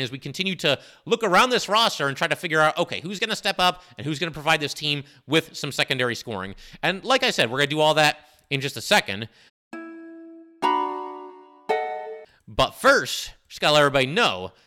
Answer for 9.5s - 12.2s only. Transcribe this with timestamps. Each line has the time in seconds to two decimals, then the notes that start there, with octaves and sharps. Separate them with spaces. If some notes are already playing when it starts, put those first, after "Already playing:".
9.73 E4
10.62 D4 F#4 A#5 B5
11.69 A4 D#5 F#5